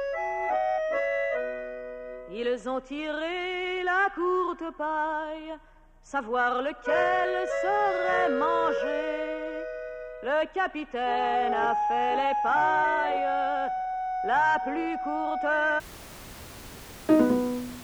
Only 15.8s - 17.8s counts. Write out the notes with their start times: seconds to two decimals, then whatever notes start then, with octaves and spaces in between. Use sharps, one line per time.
17.09 D#4
17.19 B3
17.30 B3